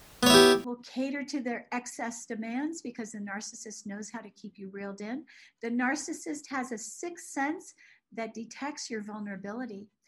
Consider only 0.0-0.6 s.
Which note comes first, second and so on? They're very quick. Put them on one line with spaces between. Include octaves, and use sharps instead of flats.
B3 C#5 E4 G4